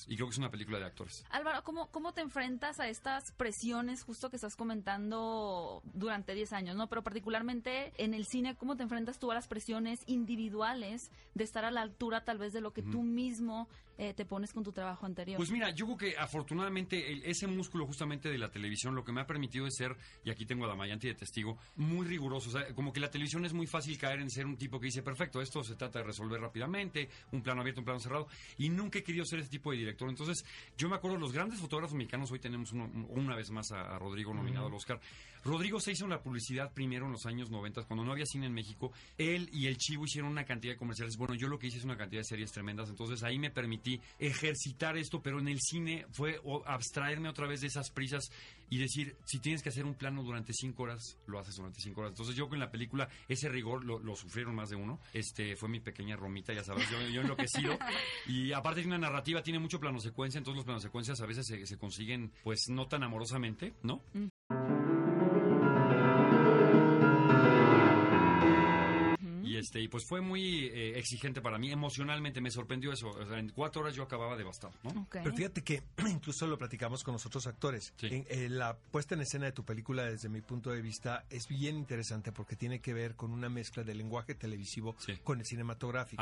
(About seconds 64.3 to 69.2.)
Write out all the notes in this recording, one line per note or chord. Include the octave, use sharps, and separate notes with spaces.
C3
D3
E3
F3
F#3
G#3
D3
C#3
C3
B2
C3
D3
D#3
A3
G#3
D#3
C#3
C3
B2
A#2
A2
G#2
F2
E2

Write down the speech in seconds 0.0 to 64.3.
Y creo que es una película de actores. Álvaro, ¿cómo, ¿cómo te enfrentas a estas presiones justo que estás comentando durante 10 años, ¿no? Pero particularmente en el cine, ¿cómo te enfrentas tú a las presiones individuales de estar a la altura tal vez de lo que tú mismo eh, te pones con tu trabajo anterior? Pues mira, yo creo que afortunadamente el- ese músculo justamente de la televisión lo que me ha permitido es ser, y aquí tengo a Damayanti de testigo, muy riguroso. O sea, como que la televisión es muy fácil caer en ser un tipo que dice, perfecto, esto se trata de resolver rápidamente, un plano abierto, un plano cerrado, y nunca he querido ser ese tipo de director. Entonces, yo me acuerdo, los grandes fotógrafos mexicanos, hoy tenemos uno- un- una vez más a, a Rodrigo nominado al Oscar. Rodrigo se hizo la publicidad primero en los años 90, cuando no había cine en México. Él y el Chivo hicieron una cantidad de comerciales. Bueno, yo lo que hice es una cantidad de series tremendas, entonces ahí me permití ejercitar esto, pero en el cine fue o, abstraerme otra vez de esas prisas y decir, si tienes que hacer un plano durante cinco horas, lo haces durante cinco horas. Entonces yo con la película, ese rigor lo, lo sufrieron más de uno. Este fue mi pequeña romita, ya sabes, yo, yo enloquecido. Y aparte tiene una narrativa, tiene mucho plano secuencia, entonces los planos secuencias a veces se, se consiguen, pues no tan amorosamente, ¿no?